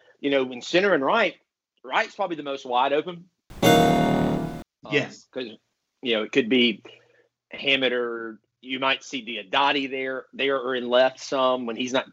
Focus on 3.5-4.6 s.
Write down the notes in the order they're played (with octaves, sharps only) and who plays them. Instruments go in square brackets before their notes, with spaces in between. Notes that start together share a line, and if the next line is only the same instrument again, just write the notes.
[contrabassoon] D#1 [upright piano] E3 A#3 F#6 [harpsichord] F#3 D#4 F5